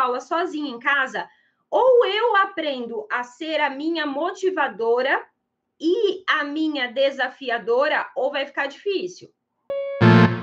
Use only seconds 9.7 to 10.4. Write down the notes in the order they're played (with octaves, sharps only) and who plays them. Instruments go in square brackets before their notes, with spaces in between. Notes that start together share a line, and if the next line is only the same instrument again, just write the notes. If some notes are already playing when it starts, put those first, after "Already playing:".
Already playing: [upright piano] C#5
[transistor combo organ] A#2 F3 A3